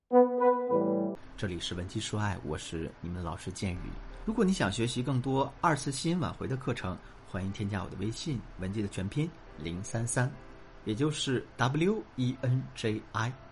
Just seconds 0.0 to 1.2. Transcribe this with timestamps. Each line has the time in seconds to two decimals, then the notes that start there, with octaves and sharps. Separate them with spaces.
0.11 B3 B4
0.40 B3 B4
0.68 A2 E3 G3 B3 B4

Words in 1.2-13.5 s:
这里是文姬说爱，我是你们的老师建宇。如果你想学习更多二次吸引挽回的课程，欢迎添加我的微信文姬的全拼零三三，也就是 W E N J I